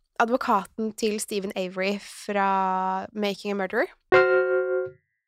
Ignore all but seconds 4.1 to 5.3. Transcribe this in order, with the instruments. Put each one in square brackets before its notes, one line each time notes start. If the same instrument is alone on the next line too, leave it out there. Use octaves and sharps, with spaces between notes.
[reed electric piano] F#4 C5 F6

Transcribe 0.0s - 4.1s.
advokaten til Stephen Avery fra Making a Murderer